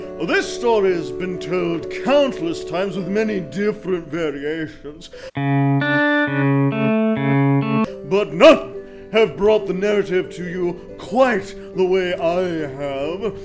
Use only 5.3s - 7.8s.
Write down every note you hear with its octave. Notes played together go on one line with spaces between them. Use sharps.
C#3
D4
C#3
A3
C#3
A3